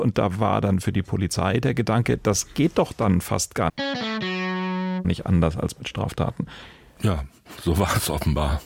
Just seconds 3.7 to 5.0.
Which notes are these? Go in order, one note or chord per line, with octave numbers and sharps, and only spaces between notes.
C#4
B3
A3
F#3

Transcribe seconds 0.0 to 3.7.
Und da war dann für die Polizei der Gedanke, das geht doch dann fast gar